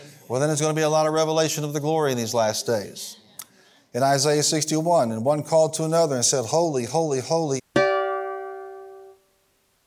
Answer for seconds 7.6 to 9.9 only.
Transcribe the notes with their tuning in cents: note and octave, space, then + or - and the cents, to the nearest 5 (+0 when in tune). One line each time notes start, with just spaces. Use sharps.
G4 -25 D5 -15 F5 +20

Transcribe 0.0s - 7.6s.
Well, then there's going to be a lot of revelation of the glory in these last days in Isaiah 61, and one called to another and said, Holy, holy, holy